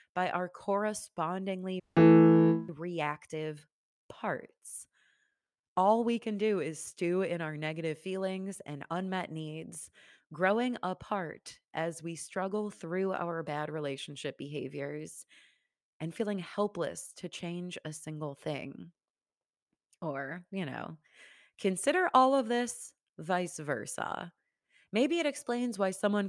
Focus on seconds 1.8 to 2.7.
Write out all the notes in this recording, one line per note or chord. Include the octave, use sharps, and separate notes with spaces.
E3 A3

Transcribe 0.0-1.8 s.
by our correspondingly